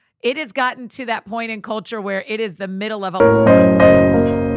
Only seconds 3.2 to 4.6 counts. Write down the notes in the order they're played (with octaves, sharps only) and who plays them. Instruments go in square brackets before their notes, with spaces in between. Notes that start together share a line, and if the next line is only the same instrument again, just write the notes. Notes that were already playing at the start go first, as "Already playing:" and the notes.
Already playing: [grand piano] A2 A#3 A#4 C#5
F#2 C5 D#5
F#1 C5 D#5
A#3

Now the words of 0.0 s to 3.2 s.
it has gotten to that point in culture where it is the middle of a